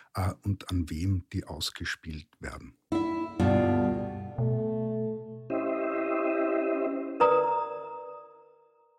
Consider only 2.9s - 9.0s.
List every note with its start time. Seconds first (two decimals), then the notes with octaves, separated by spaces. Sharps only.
2.92 E4 E5
3.39 D2 G2 B2 G3 F4 E5
4.38 B2 A3
5.50 C#4 E4 G4 C5 D#5 E5
7.20 A#4 B4 D5 A#5 D#6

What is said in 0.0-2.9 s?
äh, und an wem die ausgespielt werden.